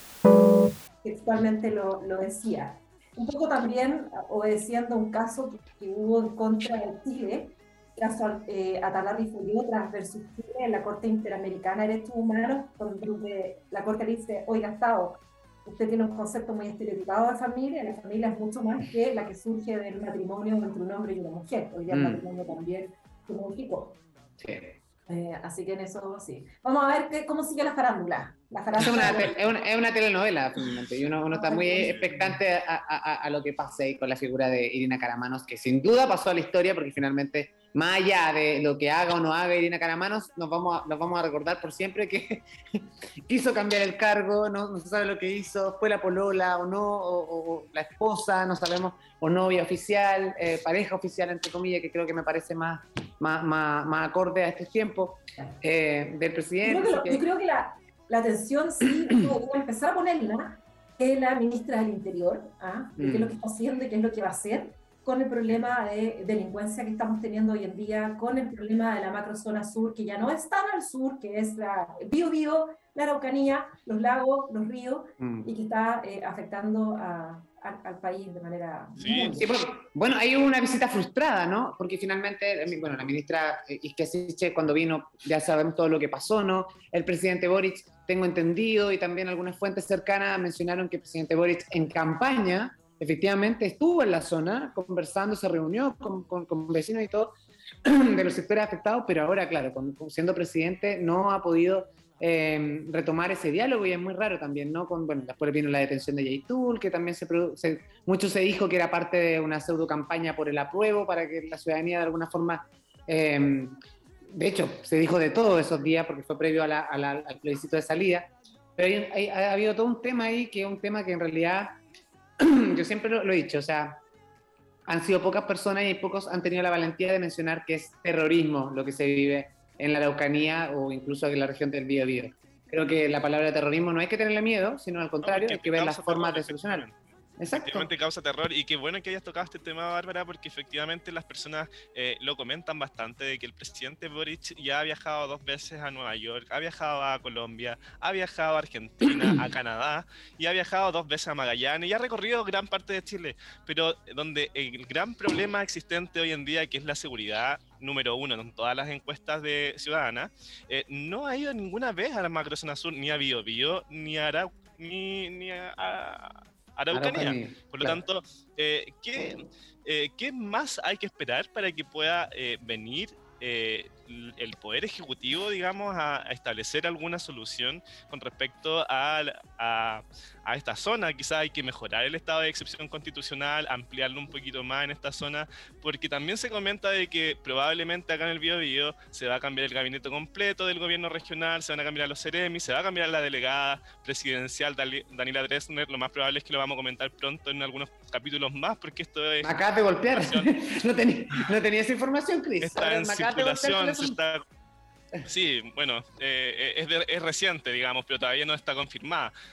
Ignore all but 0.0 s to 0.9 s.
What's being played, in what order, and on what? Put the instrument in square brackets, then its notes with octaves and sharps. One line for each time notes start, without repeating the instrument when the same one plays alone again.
[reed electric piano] F#3 G#3 G#4 B4 D5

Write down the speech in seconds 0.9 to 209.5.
textualmente lo, lo decía. Un poco también obedeciendo un caso que, hubo en contra de Chile, caso eh, Atalarri tras versus Chile en la Corte Interamericana de Derechos Humanos, donde la Corte dice, oiga, Estado, usted tiene un concepto muy estereotipado de familia, la familia es mucho más que la que surge del matrimonio entre un hombre y una mujer, hoy día el mm. matrimonio también se modificó. Sí. Eh, así que en eso sí. Vamos a ver cómo sigue la farándula. La farándula es, una, es, una, telenovela, finalmente, y uno, uno está muy expectante a, a, a, lo que pase con la figura de Irina Caramanos, que sin duda pasó a la historia, porque finalmente, más allá de lo que haga o no haga Irina Caramanos, nos vamos a, nos vamos a recordar por siempre que quiso cambiar el cargo, no, no, se sabe lo que hizo, fue la polola o no, o, o la esposa, no sabemos, o novia oficial, eh, pareja oficial, entre comillas, que creo que me parece más, más, más, más acorde a este tiempo eh, del presidente. Creo que, yo creo que la, la atención sí empezar a ponerla es la ministra del Interior, ¿ah? qué es lo que está haciendo y qué es lo que va a hacer con el problema de delincuencia que estamos teniendo hoy en día, con el problema de la macrozona sur, que ya no es tan al sur, que es la Bío Bío, la Araucanía, los lagos, los ríos, mm. y que está eh, afectando a, al, país de manera... Sí. bueno, hay una visita frustrada, ¿no? Porque finalmente, eh, bueno, la ministra Isquiasiche cuando vino, ya sabemos todo lo que pasó, ¿no? El presidente Boric, tengo entendido, y también algunas fuentes cercanas mencionaron que el presidente Boric en campaña, efectivamente, estuvo en la zona conversando, se reunió con, con, vecinos y todo de los sectores afectados, pero ahora, claro, siendo presidente, no ha podido eh, retomar ese diálogo y es muy raro también, ¿no? Con, bueno, después vino la detención de Jay que también se, produce, mucho se dijo que era parte de una pseudo campaña por el apruebo para que la ciudadanía de alguna forma, eh, de hecho, se dijo de todo esos días porque fue previo a al plebiscito de salida, pero ha habido todo un tema ahí que es un tema que en realidad yo siempre lo, lo he dicho, o sea, han sido pocas personas y pocos han tenido la valentía de mencionar que es terrorismo lo que se vive en la Araucanía o incluso en la región del Bío Creo que la palabra terrorismo no hay que tenerle miedo, sino al contrario, hay que ver las formas de solucionarlo. Efectivamente causa terror. Y qué bueno que hayas tocado este tema, Bárbara, porque efectivamente las personas eh, lo comentan bastante de que el presidente Boric ya ha viajado dos veces a Nueva York, ha viajado a Colombia, ha viajado a Argentina, a Canadá y ha viajado dos veces a Magallanes y ha recorrido gran parte de Chile, pero donde el gran problema existente hoy en día, que es la seguridad, número uno en todas las encuestas de Ciudadana, eh, no ha ido ninguna vez a la macrozona sur, ni a Bio Bio, ni a Arau, ni, ni a, Araucanía. Por lo tanto, eh, ¿qué, eh, ¿qué, más hay que esperar para que pueda eh, el Poder Ejecutivo, digamos, a, establecer alguna solución con respecto a, a, a esta zona. Quizás hay que mejorar el estado de excepción constitucional, ampliarlo un poquito más en esta zona, porque también se comenta de que probablemente acá en el Biobío se va a cambiar el gabinete completo del gobierno regional, se van a cambiar los CEREMI, se va a cambiar la delegada presidencial Daniela Dresner. Lo más probable es que lo vamos a comentar pronto en algunos capítulos más, porque esto es. Acá de golpear. no, tenía, no tenía esa información, Cris. Está en circulación, se está Sí, bueno, eh, es, es, reciente, digamos, pero todavía no está confirmada.